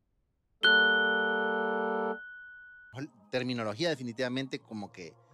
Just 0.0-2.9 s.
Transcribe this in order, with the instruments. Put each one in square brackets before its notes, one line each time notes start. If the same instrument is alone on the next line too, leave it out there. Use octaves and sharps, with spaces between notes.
[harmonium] G3 A#3 A4 [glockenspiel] F#6 G7